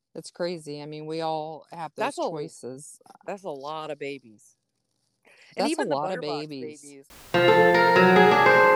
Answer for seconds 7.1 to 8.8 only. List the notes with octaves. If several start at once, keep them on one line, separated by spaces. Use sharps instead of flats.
F3
A4
A#4
F#3
G#4
D4
C5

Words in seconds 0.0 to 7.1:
It's crazy. I mean, we all have those That's a- choices. That's a lot of babies. That's a even the lot of Butterbox babies.